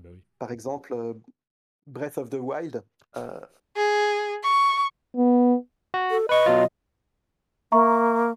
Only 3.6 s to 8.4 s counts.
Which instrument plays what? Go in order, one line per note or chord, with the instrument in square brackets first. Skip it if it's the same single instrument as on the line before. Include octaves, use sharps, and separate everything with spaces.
[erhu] G#4
C#6
[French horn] B3
[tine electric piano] F#4
[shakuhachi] A4
[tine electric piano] B4 C#6 [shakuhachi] D#5
[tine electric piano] B2 F#3 F4
[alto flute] A#3 [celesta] E5 A#5 C#6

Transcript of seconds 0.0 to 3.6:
bah oui. par exemple, Breath of the Wild,